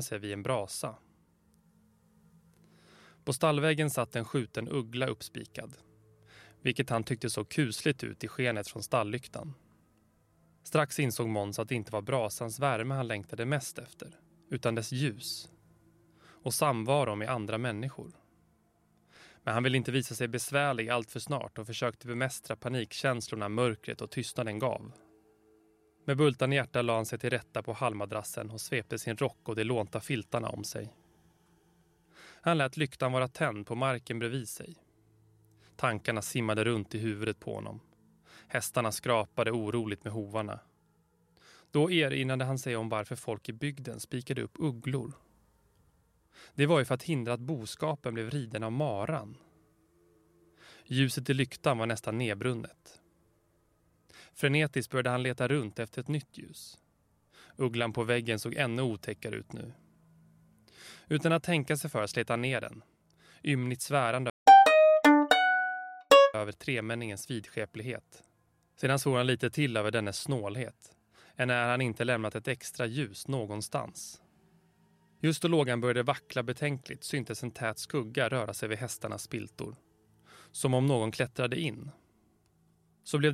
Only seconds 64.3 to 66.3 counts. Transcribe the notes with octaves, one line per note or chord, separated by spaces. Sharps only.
G5
D#5
D4
F#5
C#5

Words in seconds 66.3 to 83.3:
över tremänningens vidskeplighet. Sedan såg han lite till över dennes snålhet. Än när han inte lämnat ett extra ljus någonstans. Just då lågan började vackla betänkligt syntes en tät skugga röra sig vid hästarnas spiltor. som om någon klättrade in. Så blev